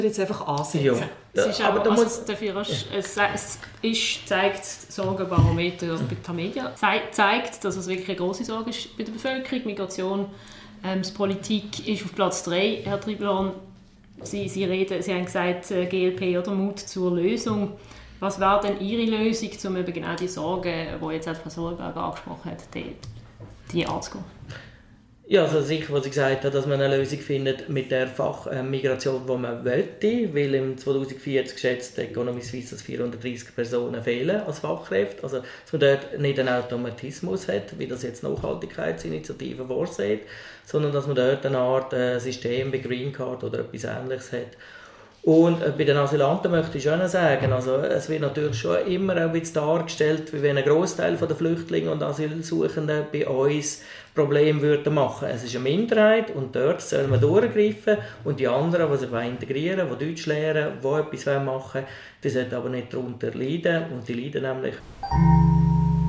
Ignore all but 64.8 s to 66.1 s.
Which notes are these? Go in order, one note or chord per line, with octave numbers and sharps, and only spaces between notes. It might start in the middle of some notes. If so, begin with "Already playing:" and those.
G5
C#2 C#3 E3 A#5